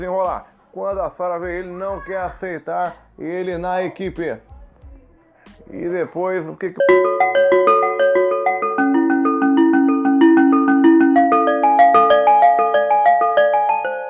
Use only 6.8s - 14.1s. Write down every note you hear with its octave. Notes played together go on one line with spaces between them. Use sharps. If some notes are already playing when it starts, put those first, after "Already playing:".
Already playing: C#5
F#4
A4
F#5
C#5
F#4
A4
F#5
C#5
F#4
A4
F#5
A4
C#4
E4
C#4
A4
C#4
E4
C#4
A4
C#4
E4
C#4
A4
C#4
E4
C#4
F5
A4
D5
G#5
F5
A4
D5
G#5
F5
A4
D5
G#5
F5
A4
D5
G#5
A5
C5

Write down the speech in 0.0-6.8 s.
enrolar. Quando a Sarah vê ele, não quer aceitar ele na equipe. E depois, o que, que